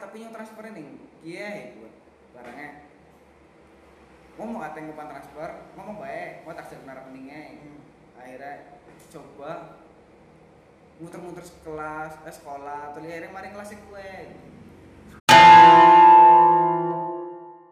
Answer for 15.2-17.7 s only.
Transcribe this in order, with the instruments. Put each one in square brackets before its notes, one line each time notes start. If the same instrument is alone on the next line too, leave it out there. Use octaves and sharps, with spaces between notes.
[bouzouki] E3 F3